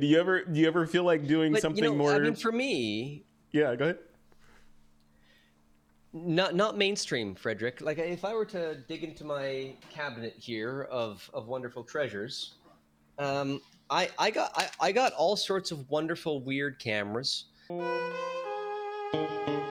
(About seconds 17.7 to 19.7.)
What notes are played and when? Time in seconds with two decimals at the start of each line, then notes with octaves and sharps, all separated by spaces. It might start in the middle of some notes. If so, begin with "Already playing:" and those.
Already playing: F3
17.81 B4
18.13 C5
18.47 G#4
19.14 D#3
19.47 D3